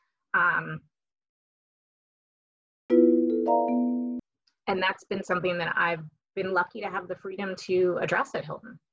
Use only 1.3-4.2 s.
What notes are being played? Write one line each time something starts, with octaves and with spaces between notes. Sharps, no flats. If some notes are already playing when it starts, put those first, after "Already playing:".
B3 E4 F4 B4
F4 A4
B4 D5 E5 F5 A#5
B3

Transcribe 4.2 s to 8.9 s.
and that's been something that I've been lucky to have the freedom to address at Hilton.